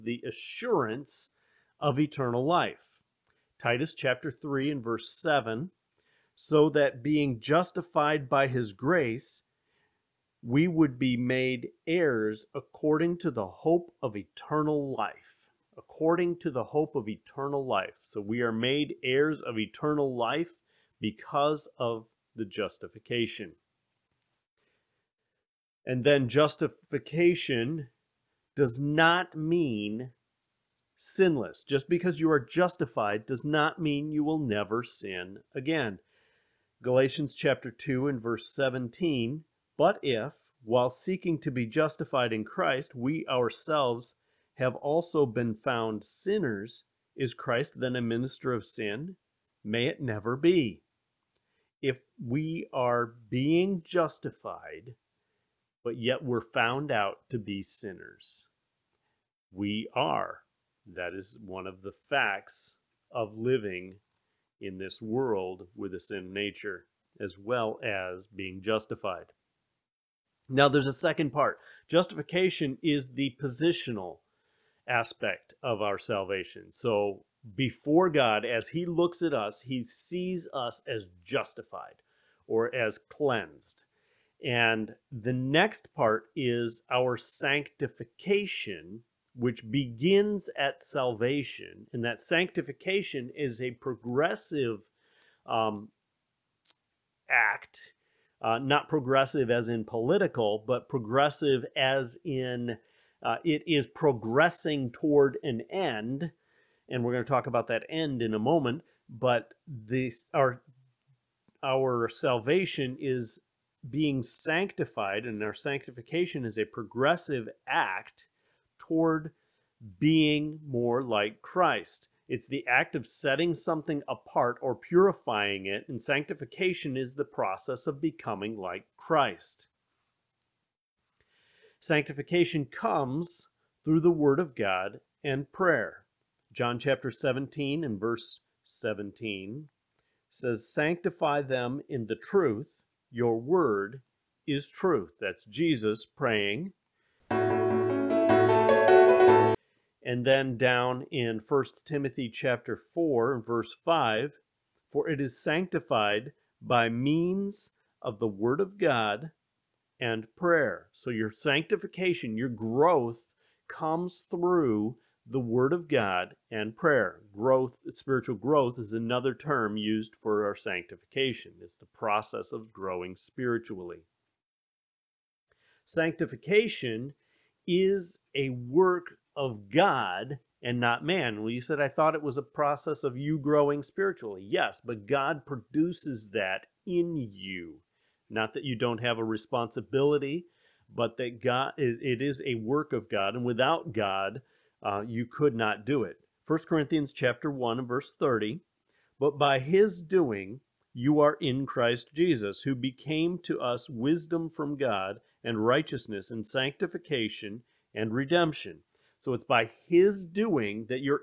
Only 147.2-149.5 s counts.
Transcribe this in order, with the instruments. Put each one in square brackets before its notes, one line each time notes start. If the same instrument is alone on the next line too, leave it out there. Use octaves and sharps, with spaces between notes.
[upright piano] A2 F#4
A2
A2
C#4
A3 E4
A2 F#4
A3 A4
A3 C#5
A3 F#4
A3 B4
F#4
A2 A4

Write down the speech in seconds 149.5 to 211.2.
And then down in 1 Timothy chapter 4 and verse 5, for it is sanctified by means of the word of God and prayer. So your sanctification, your growth comes through the Word of God and prayer. Growth, spiritual growth, is another term used for our sanctification. It's the process of growing spiritually. Sanctification is a work of God and not man. Well, you said I thought it was a process of you growing spiritually. Yes, but God produces that in you. Not that you don't have a responsibility but that God it, is a work of God, and without God, uh, you could not do it. 1 Corinthians chapter 1 and verse 30, but by his doing you are in Christ Jesus, who became to us wisdom from God and righteousness and sanctification and redemption. So it's by his doing that you're